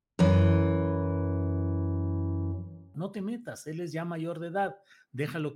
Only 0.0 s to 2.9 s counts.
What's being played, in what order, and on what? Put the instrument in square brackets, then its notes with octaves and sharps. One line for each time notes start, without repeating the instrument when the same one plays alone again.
[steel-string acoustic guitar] F#2 E3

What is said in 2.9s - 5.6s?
No te metas, él es ya mayor de edad. Déjalo